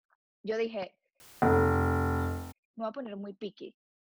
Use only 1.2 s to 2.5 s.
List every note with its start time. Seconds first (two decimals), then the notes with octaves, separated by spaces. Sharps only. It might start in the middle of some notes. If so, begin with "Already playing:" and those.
1.42 F1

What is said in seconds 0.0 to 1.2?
yo dije,